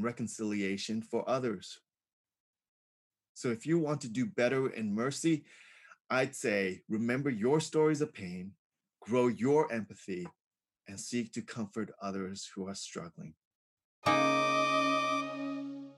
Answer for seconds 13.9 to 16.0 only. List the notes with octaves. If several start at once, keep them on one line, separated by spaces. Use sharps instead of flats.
C#3 A#3 C#4 D#4 D#5 D6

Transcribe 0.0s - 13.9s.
reconciliation for others. So, if you want to do better in mercy, I'd say remember your stories of pain, grow your empathy, and seek to comfort others who are struggling.